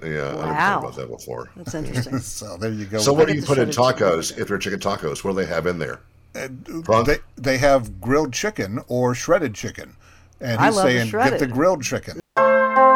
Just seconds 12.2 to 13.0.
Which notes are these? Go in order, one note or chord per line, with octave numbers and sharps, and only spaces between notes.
A3 A4 C5
C4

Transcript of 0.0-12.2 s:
Yeah, I never Wow. thought about that before. That's interesting. So there you go. So, what do you put in shredded chicken. tacos if they're chicken tacos? What do they have in there? Front? they they have grilled chicken or shredded chicken, and I he's love the saying get the grilled chicken.